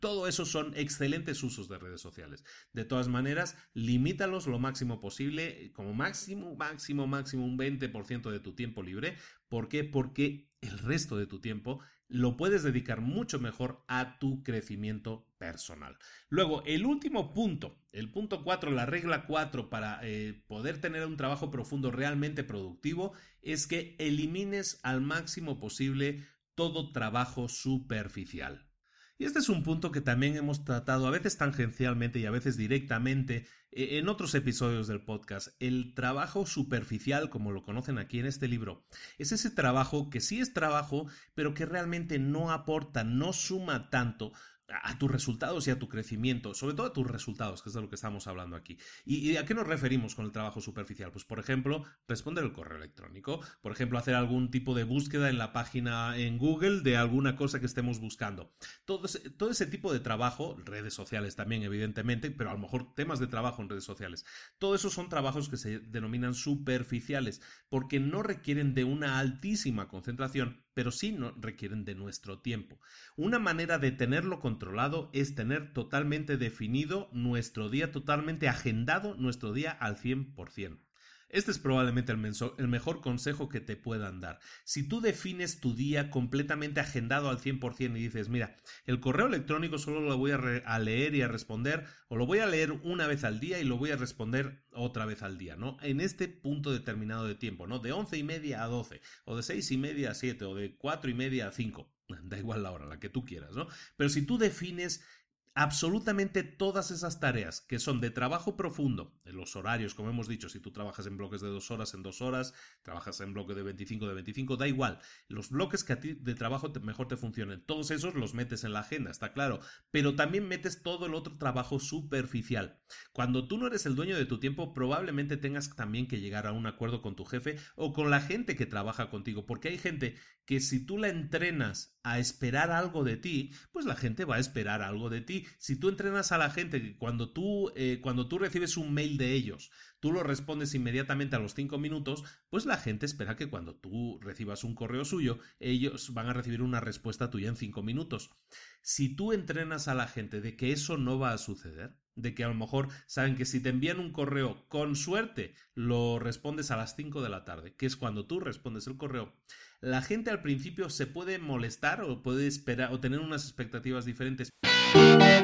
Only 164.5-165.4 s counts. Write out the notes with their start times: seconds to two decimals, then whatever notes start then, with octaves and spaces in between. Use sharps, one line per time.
164.64 B1 B4
164.95 D#3 A#3 F#4 G4 F5 F#6
165.20 G3 F#4 A#4 B6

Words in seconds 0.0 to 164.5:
Todo eso son excelentes usos de redes sociales. De todas maneras, limítalos lo máximo posible, como máximo, máximo, máximo un 20% de tu tiempo libre. ¿Por qué? Porque el resto de tu tiempo lo puedes dedicar mucho mejor a tu crecimiento personal. Luego, el último punto, el punto 4, la regla 4 para eh, poder tener un trabajo profundo realmente productivo, es que elimines al máximo posible todo trabajo superficial. Y este es un punto que también hemos tratado a veces tangencialmente y a veces directamente eh, en otros episodios del podcast. El trabajo superficial, como lo conocen aquí en este libro, es ese trabajo que sí es trabajo, pero que realmente no aporta, no suma tanto a tus resultados y a tu crecimiento, sobre todo a tus resultados, que es de lo que estamos hablando aquí. ¿Y, a qué nos referimos con el trabajo superficial? Pues, por ejemplo, responder el correo electrónico, por ejemplo, hacer algún tipo de búsqueda en la página en Google de alguna cosa que estemos buscando. Todo ese, todo ese tipo de trabajo, redes sociales también, evidentemente, pero a lo mejor temas de trabajo en redes sociales, todo eso son trabajos que se denominan superficiales, porque no requieren de una altísima concentración pero sí no requieren de nuestro tiempo. Una manera de tenerlo controlado es tener totalmente definido nuestro día, totalmente agendado nuestro día al 100%. Este es probablemente el, mejor consejo que te puedan dar. Si tú defines tu día completamente agendado al 100% y dices, mira, el correo electrónico solo lo voy a, leer y a responder, o lo voy a leer una vez al día y lo voy a responder otra vez al día, ¿no? En este punto determinado de tiempo, ¿no? De once y media a 12, o de seis y media a 7, o de cuatro y media a 5. Da igual la hora, la que tú quieras, ¿no? Pero si tú defines absolutamente todas esas tareas que son de trabajo profundo, en los horarios, como hemos dicho, si tú trabajas en bloques de dos horas, en dos horas, trabajas en bloque de 25, de 25, da igual. Los bloques que a ti de trabajo mejor te funcionen, todos esos los metes en la agenda, está claro, pero también metes todo el otro trabajo superficial. Cuando tú no eres el dueño de tu tiempo, probablemente tengas también que llegar a un acuerdo con tu jefe o con la gente que trabaja contigo, porque hay gente que si tú la entrenas a esperar algo de ti, pues la gente va a esperar algo de ti. Si tú entrenas a la gente que cuando tú, eh, cuando tú recibes un mail de ellos, tú lo respondes inmediatamente a los cinco minutos, pues la gente espera que cuando tú recibas un correo suyo, ellos van a recibir una respuesta tuya en cinco minutos. Si tú entrenas a la gente de que eso no va a suceder, de que a lo mejor saben que si te envían un correo con suerte lo respondes a las 5 de la tarde, que es cuando tú respondes el correo, la gente al principio se puede molestar o puede esperar o tener unas expectativas diferentes,